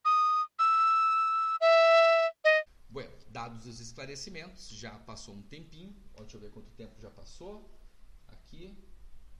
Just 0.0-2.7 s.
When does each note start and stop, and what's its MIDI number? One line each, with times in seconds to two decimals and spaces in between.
0.05 0.42 87
0.59 1.56 88
1.61 2.26 76
2.45 2.58 75